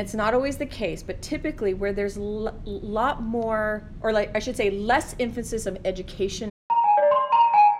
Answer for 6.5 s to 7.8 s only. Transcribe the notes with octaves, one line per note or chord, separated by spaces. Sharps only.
A#5
G#5
D5
C6
A#5
G#5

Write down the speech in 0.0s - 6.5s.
it's not always the case, but typically where there's a lot more, or like I should say, less emphasis of education